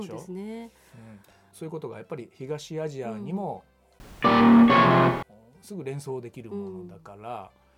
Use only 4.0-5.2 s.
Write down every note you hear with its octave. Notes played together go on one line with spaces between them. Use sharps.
A#2 G3 A#3 D5
C3 F3 G#3 C4 C#5